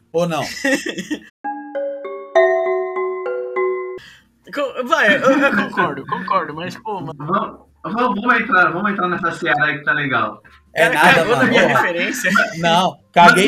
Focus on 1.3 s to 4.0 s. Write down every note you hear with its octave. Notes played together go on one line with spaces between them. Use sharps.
D4
C#5
G4
F#4 E5 F#5
F#4
F#4
B4
F#4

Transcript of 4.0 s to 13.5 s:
Vai, eu, eu concordo, concordo, mas, pô, mano. Vamos, vamos, entrar, vamos entrar nessa seara aí que tá legal. É cara nada, cagou na mano. minha Porra. referência. Não, Mas caguei